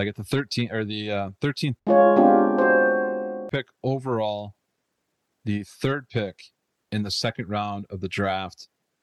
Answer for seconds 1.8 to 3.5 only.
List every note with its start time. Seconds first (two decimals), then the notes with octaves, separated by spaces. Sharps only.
1.87 G#3 F4 C#5
2.16 G#3 B3 C4 D4 F4 G4
2.58 F#4 C5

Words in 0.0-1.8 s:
get the 13 or the uh, 13th